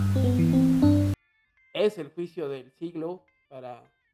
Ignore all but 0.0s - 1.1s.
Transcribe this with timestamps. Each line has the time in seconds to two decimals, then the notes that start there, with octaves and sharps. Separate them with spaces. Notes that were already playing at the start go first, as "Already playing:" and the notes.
Already playing: G2
0.16 C4
0.24 B3
0.39 E3
0.53 C4
0.82 G2 D4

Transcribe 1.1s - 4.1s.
es el juicio del siglo para,